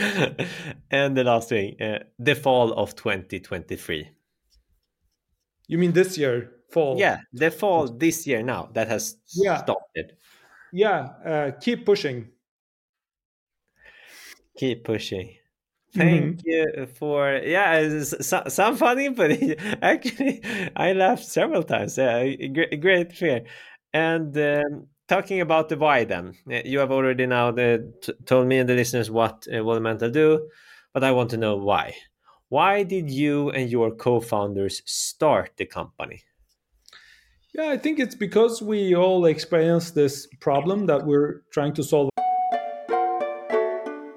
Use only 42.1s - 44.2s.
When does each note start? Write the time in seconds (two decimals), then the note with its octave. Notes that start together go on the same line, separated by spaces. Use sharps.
42.17 F#5
42.52 D5 F5
42.89 F4 A#4 C5 F#5
43.20 D5
43.50 F#4 A4 C#5 E5
43.86 D4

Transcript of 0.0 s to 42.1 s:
and the last thing, uh, the fall of 2023. You mean this year, fall? Yeah, the fall this year now that has yeah. started. Yeah, uh, keep pushing. Keep pushing. Thank mm-hmm. you for yeah, some funny, but actually I laughed several times. Yeah, great, great fear. And um, talking about the why, then you have already now the, t- told me and the listeners what uh, Volumental do, but I want to know why. Why did you and your co-founders start the company? Yeah, I think it's because we all experience this problem that we're trying to solve